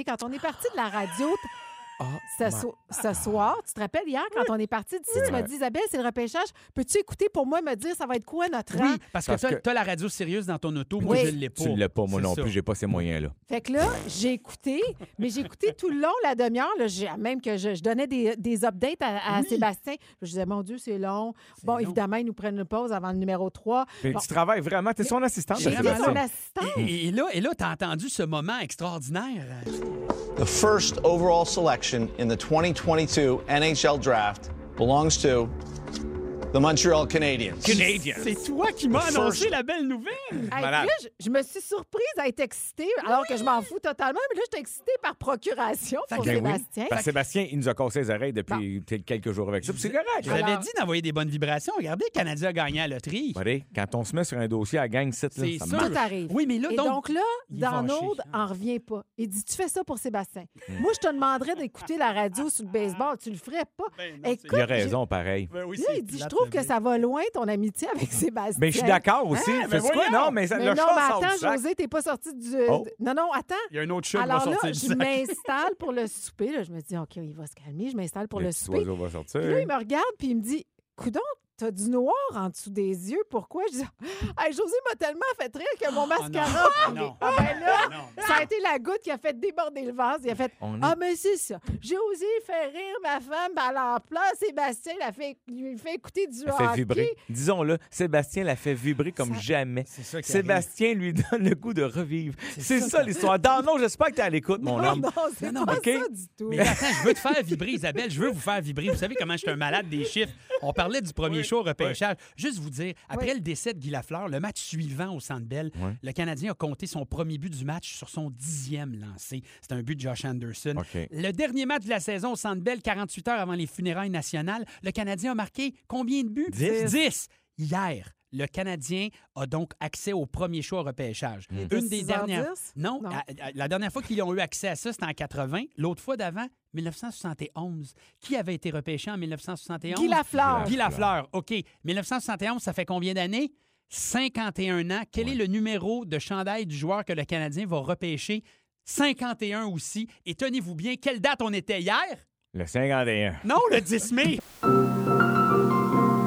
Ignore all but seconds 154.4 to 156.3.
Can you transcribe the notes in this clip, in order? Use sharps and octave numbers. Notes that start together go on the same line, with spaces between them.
C3 G3 A#3 E6
C3 G3 A#3 E6
F6
E6
C3 G3 A#3 D6
C6
C3 G3 A#3 C6